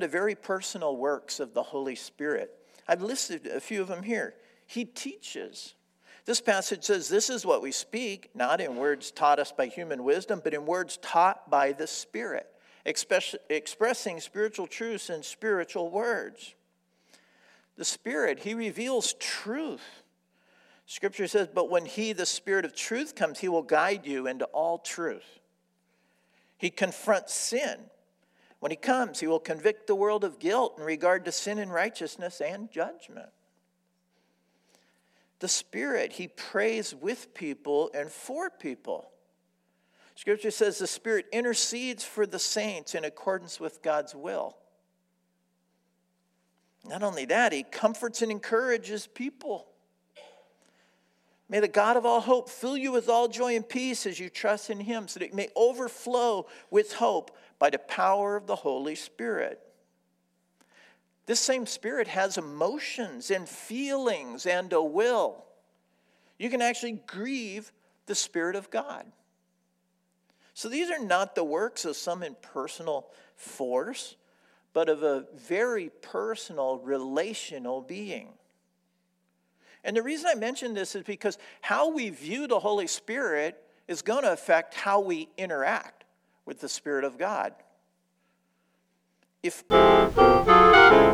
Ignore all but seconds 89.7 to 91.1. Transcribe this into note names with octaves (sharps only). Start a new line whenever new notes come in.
F3 G#3 C4 E4 G4 A4
F2 B2 F3 G4 A4 A#4
F#3 F4 G#4 A4
F4 G4 A#4 F5 F#5
C#3 G#3 C4 E4 F4 A4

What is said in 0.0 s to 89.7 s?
of the very personal works of the Holy Spirit. I've listed a few of them here. He teaches. This passage says, This is what we speak, not in words taught us by human wisdom, but in words taught by the Spirit, expressing spiritual truths in spiritual words. The Spirit, He reveals truth. Scripture says, But when He, the Spirit of truth, comes, He will guide you into all truth. He confronts sin. When He comes, He will convict the world of guilt in regard to sin and righteousness and judgment. The Spirit, He prays with people and for people. Scripture says the Spirit intercedes for the saints in accordance with God's will. Not only that, He comforts and encourages people. May the God of all hope fill you with all joy and peace as you trust in him, so that it may overflow with hope by the power of the Holy Spirit. This same Spirit has emotions and feelings and a will. You can actually grieve the Spirit of God. So these are not the works of some impersonal force, but of a very personal, relational being. And the reason I mention this is because how we view the Holy Spirit is going to affect how we interact with the Spirit of God. If